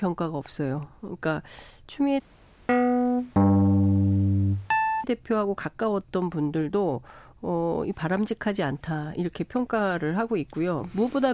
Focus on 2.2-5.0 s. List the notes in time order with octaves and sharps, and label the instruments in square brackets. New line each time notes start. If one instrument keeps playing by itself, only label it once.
[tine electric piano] B3
G2
A5